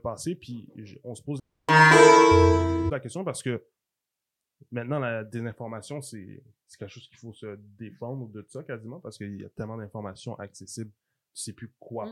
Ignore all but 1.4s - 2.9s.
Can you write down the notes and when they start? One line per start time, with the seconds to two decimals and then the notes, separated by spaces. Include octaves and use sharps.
1.69 D#3
1.91 E4 F4 A4 A#4
2.31 F2